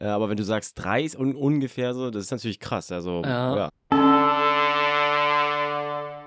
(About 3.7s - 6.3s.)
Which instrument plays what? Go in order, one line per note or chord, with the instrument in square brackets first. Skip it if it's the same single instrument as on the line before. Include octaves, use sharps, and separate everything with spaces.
[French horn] D3 [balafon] C#4 [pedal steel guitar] A4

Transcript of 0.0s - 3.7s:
Äh, aber wenn du sagst drei ist un ungefähr so, das ist natürlich krass. Also, ja, ja.